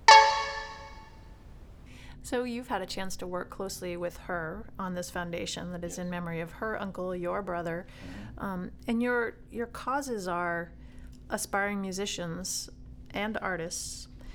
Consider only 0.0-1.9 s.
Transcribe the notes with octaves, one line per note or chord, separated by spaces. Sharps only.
A4 C#5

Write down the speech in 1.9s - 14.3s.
So you've had a chance to work closely with her on this foundation that is in memory of her uncle, your brother, um, and your your causes are aspiring musicians and artists,